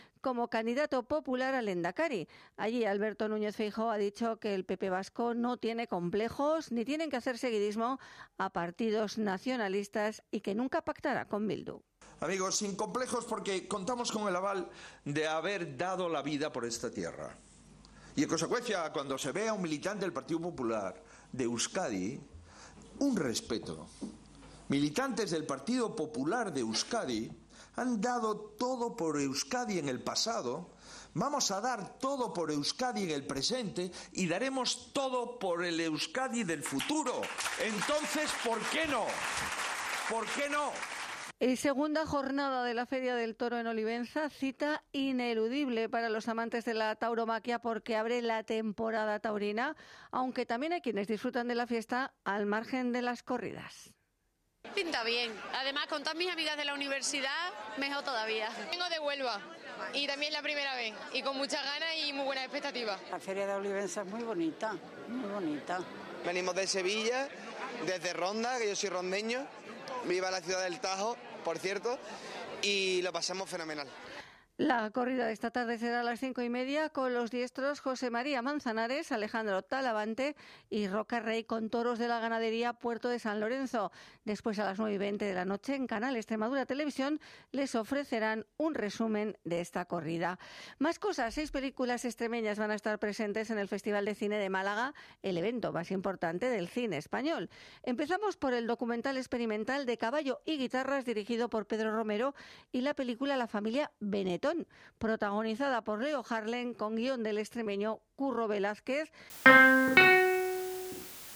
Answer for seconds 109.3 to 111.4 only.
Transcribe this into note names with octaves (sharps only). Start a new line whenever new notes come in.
C4
F#4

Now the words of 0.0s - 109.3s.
como candidato popular al Endacari. Allí Alberto Núñez Feijóo ha dicho que el PP vasco no tiene complejos ni tienen que hacer seguidismo a partidos nacionalistas y que nunca pactará con Bildu. Amigos, sin complejos porque contamos con el aval de haber dado la vida por esta tierra. Y en consecuencia, cuando se ve a un militante del Partido Popular de Euskadi, un respeto. Militantes del Partido Popular de Euskadi han dado todo por Euskadi en el pasado, vamos a dar todo por Euskadi en el presente y daremos todo por el Euskadi del futuro. Entonces, ¿por qué no? ¿Por qué no? Y segunda jornada de la Feria del Toro en Olivenza, cita ineludible para los amantes de la tauromaquia porque abre la temporada taurina, aunque también hay quienes disfrutan de la fiesta al margen de las corridas. Pinta bien. Además, con todas mis amigas de la universidad, mejor todavía. Vengo de Huelva y también la primera vez y con muchas ganas y muy buenas expectativas. La Feria de Olivenza es muy bonita, muy bonita. Venimos de Sevilla, desde Ronda, que yo soy rondeño viva la ciudad del Tajo, por cierto, y lo pasamos fenomenal. La corrida de esta tarde será a las cinco y media con los diestros José María Manzanares, Alejandro Talavante y Roca Rey con toros de la ganadería Puerto de San Lorenzo. Después a las nueve y veinte de la noche en Canal Extremadura Televisión les ofrecerán un resumen de esta corrida. Más cosas, seis películas extremeñas van a estar presentes en el Festival de Cine de Málaga, el evento más importante del cine español. Empezamos por el documental experimental de caballo y guitarras dirigido por Pedro Romero y la película La familia Protagonizada por Leo Harlen con guion del extremeño Curro Velázquez,